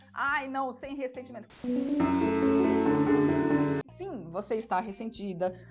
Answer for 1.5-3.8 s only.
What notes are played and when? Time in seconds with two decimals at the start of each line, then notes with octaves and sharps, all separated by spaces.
1.64 B3
1.76 C#4
1.89 D4
2.00 F#2 E4
2.21 A3 E4
2.42 A3 C#4
2.59 F#4
2.64 A3 E4
2.85 D3 A4
3.07 D3 G#4
3.28 F#2 E4
3.50 D3 D4